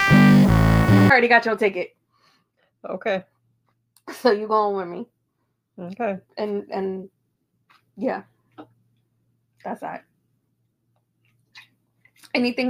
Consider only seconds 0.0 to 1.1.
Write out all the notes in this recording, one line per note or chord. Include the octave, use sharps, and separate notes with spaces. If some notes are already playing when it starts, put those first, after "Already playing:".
Already playing: G4
D3 G3 B3
A1 F#4
A2 G3 D4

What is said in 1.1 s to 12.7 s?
already got your ticket. Okay. So you going with me. Okay. and and yeah that's that anything